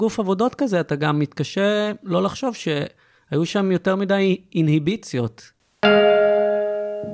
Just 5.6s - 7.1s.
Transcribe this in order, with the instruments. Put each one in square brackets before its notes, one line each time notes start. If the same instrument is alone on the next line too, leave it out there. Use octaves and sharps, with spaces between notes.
[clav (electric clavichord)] G#3 F5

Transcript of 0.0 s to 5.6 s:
גוף עבודות כזה, אתה גם מתקשה לא לחשוב ש... היו שם יותר מדי אינהיביציות,